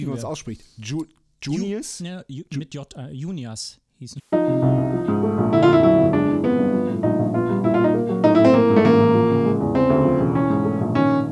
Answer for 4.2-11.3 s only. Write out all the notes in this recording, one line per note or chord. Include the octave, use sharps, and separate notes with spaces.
F3 D#4
C3
C2
C2
F3
G#2
A3
A#1
D3 E4
F4
F2 E4
F#3 E4
G1
G#3 D4
E3
B3 C4
G2
F3
A2
A#1 D#4
A#1
B3 F4
G3
A#2 E4
F4
A#2
D#4
A#3
F#3
A2 D#4
E4
A2
C4
E3 A#3
G#2
A3
A1 A#3
A1
F3
C#3
G#3
E2
C#3 C4
D2
F3
E1
E3 C#4
G#2
A3
A#1
D#3 C#4